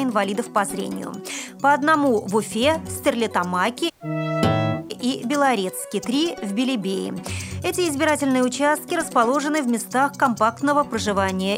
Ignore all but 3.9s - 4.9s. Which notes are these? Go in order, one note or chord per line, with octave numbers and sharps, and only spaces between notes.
D#3 D#4 E5
A2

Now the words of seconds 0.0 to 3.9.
инвалидов по зрению. По одному в Уфе, Стерлитамаке